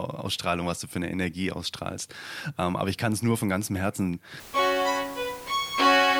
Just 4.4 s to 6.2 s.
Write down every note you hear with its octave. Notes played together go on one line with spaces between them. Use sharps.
C#4 F#4 C#6
B5
B4
C#6
C#4 F#4